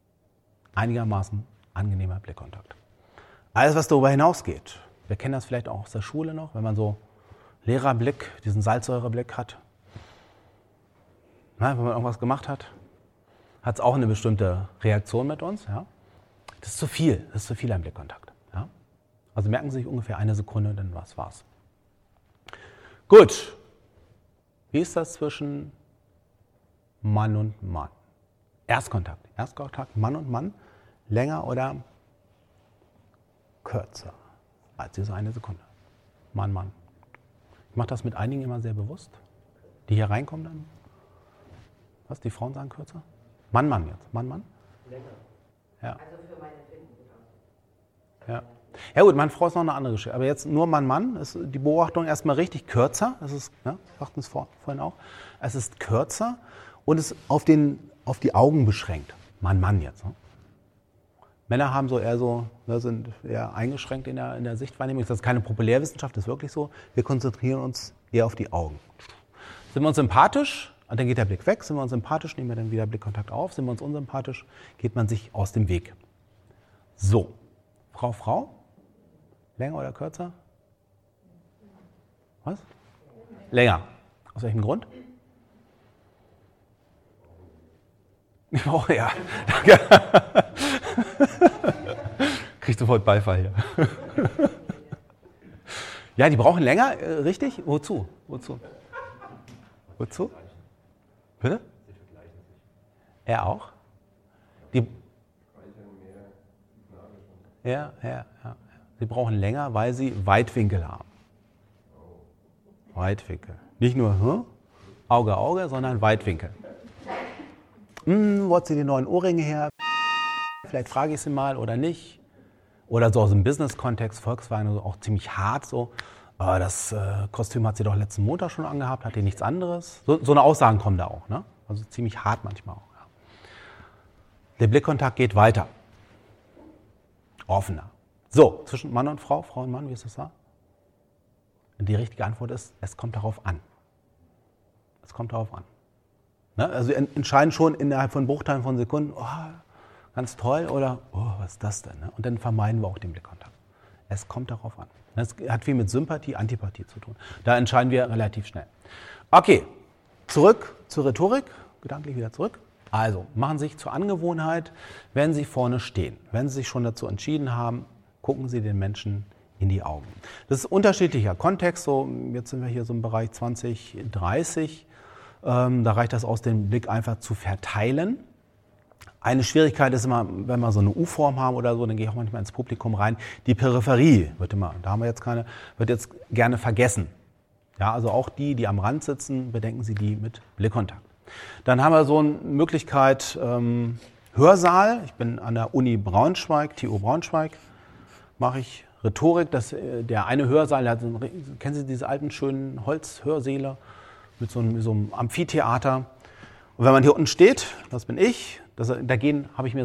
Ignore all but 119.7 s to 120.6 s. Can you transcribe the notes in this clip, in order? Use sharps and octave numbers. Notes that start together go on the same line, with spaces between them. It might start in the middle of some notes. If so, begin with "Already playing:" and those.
A#5 D#6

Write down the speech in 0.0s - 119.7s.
Einigermaßen angenehmer Blickkontakt. Alles, was darüber hinausgeht. Wir kennen das vielleicht auch aus der Schule noch, wenn man so Lehrerblick, diesen Salzsäureblick hat. Na, wenn man irgendwas gemacht hat, hat es auch eine bestimmte Reaktion mit uns. Ja? Das ist zu viel, das ist zu viel ein Blickkontakt. Ja? Also merken Sie sich ungefähr eine Sekunde, dann was war's. Gut. Wie ist das zwischen Mann und Mann? Erstkontakt. Erstkontakt, Mann und Mann. Länger oder kürzer als diese eine Sekunde. Mann, Mann. Ich mache das mit einigen immer sehr bewusst, die hier reinkommen dann. Was, die Frauen sagen kürzer? Mann, Mann jetzt. Mann, Mann? Länger. Ja. Also für meine Finden. Ja. Ja gut, meine Frau ist noch eine andere Geschichte. Aber jetzt nur Mann, Mann ist die Beobachtung erstmal richtig kürzer. Das ist, ja, sagten es vor, vorhin auch. Es ist kürzer und es auf, den, auf die Augen beschränkt. Mann, Mann jetzt. Ne? Männer haben so eher so, ne, sind eher eingeschränkt in der, in der Sichtwahrnehmung. Das ist keine Populärwissenschaft, das ist wirklich so. Wir konzentrieren uns eher auf die Augen. Sind wir uns sympathisch, dann geht der Blick weg. Sind wir uns sympathisch, nehmen wir dann wieder Blickkontakt auf. Sind wir uns unsympathisch, geht man sich aus dem Weg. So, Frau, Frau, länger oder kürzer? Was? Länger. Aus welchem Grund? Oh ja, danke. Kriegt sofort Beifall hier. ja, die brauchen länger, äh, richtig? Wozu? Wozu? Wozu? Bitte? Er auch? Die ja, ja, ja. Sie brauchen länger, weil sie Weitwinkel haben. Weitwinkel. Nicht nur hm, Auge, Auge, sondern Weitwinkel. Hm, wo hat sie die neuen Ohrringe her?